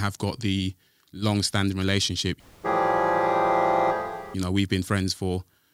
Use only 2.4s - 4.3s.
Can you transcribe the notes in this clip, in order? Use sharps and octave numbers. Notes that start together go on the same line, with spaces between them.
A2 E3 F3 G3 G4 G#4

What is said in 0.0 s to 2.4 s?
have got the long-standing relationship.